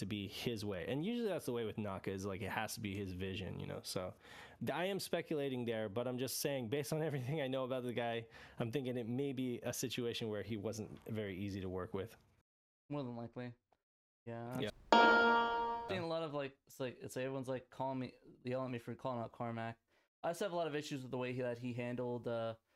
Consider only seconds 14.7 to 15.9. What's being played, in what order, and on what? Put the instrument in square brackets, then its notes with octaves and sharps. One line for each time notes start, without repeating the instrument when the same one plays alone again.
[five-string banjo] A#3